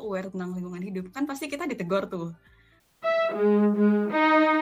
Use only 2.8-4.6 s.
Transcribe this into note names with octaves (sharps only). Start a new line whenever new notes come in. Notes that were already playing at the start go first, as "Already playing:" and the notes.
E5
G#3
G#3
D#4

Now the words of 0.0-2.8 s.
aware tentang lingkungan hidup, kan pasti kita ditegur tuh.